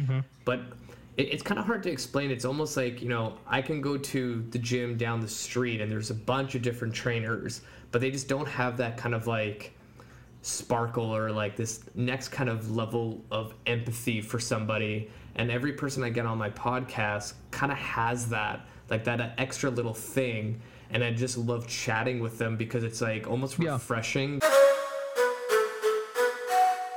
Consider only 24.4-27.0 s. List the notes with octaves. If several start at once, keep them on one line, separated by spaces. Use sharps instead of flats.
D#5
C#5
B4
A4
A4
B4
F#5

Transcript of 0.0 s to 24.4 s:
Mm-hmm. But it, it's kind of hard to explain. It's almost like, you know, I can go to the gym down the street and there's a bunch of different trainers, but they just don't have that kind of like sparkle or like this next kind of level of empathy for somebody. And every person I get on my podcast kind of has that, like that extra little thing and I just love chatting with them because it's like almost refreshing yeah.